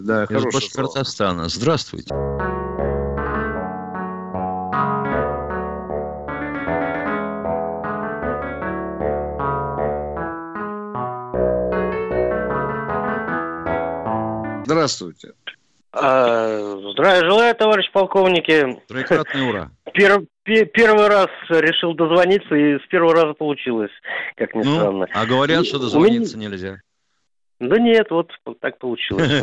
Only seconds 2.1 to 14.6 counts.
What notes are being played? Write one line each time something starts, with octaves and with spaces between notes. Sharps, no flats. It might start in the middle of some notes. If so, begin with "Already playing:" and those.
Already playing: C#2 C#3
F#3
C#2
D3 A3
G#3
A3
F#2
F#3
F#2
C#3 G#3
C#4
D2 B3
F#3
D2
D3 C#4
D4
C#4
E2 D4
C#4
D4
G#3 C#4
E2
D3 G#3
A3
D2 B3
C#4
F#3 E4
D2
C#3
D2
E3
G#3
B2
B1
F#3 G#4
A4
B1 F#4
A3
C#3 A3
A3
E2 G#3
B3
A3
E3 B3
E2 C#4
A2
D4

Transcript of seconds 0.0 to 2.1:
Да, Из Башкортостана. Здравствуйте.